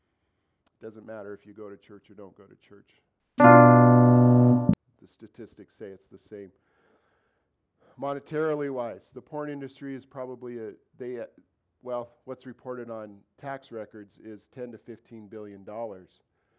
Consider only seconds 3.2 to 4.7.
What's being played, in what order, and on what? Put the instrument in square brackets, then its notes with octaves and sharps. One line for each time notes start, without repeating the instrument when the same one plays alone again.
[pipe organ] B2 [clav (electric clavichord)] D4 F4